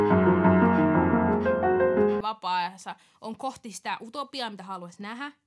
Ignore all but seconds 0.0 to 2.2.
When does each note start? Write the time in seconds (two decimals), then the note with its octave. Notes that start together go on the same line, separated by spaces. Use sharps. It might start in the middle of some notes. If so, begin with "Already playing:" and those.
Already playing: G#2 G#3
0.10 F#2
0.27 F3
0.44 F#2
0.61 A#3
0.78 D#3
0.95 F2
1.12 A#3
1.28 G#3
1.45 C5
1.63 F#4
1.80 C5
1.97 G#3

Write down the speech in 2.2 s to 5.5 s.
vapaa-ajassa, on kohti sitä utopiaa, mitä haluaisi nähdä